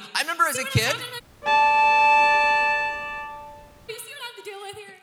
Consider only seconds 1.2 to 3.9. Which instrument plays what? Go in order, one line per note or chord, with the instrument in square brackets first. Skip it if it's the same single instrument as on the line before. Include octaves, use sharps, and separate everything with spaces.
[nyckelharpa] D5 A5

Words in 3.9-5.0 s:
You see what I have to deal with here?